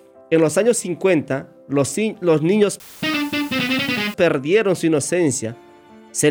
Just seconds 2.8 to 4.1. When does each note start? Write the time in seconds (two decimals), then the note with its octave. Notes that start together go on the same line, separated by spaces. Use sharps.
3.04 D#4
3.14 D4
3.33 D4
3.52 C4
3.60 B3
3.70 C4
3.79 C#4
3.89 B3
3.97 G#3